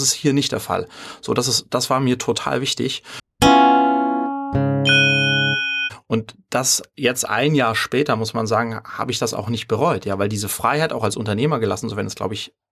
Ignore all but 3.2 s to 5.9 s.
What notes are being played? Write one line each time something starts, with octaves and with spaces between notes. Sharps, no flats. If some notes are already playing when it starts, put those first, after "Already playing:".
B3 C#4 E4 F4
G#2 C#3
F#6 D#7 G7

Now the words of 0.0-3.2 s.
ist hier nicht der Fall. So, das ist, das war mir total wichtig.